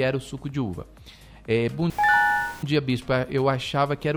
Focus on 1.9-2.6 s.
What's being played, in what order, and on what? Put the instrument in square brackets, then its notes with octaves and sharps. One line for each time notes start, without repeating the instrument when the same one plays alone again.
[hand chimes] G#5
A6
F#6
A#5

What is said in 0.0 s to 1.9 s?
era o suco de uva. É, bom